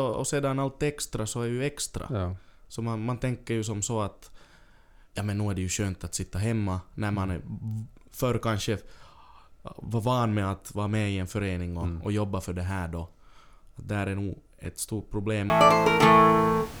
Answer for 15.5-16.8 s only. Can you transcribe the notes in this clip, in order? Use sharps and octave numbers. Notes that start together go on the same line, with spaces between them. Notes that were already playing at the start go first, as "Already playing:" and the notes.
Already playing: A2 E3 A3
D5
C5
A#4
A2 E3 A3 A#4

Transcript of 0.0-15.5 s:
och, och sedan allt extra så är ju extra. Ja. Så man, man tänker ju som så att ja men nu är det ju skönt att sitta hemma när man är förr kanske var van med att vara med i en förening och, Mm. och jobba för det här då. Där är nog ett stort problem.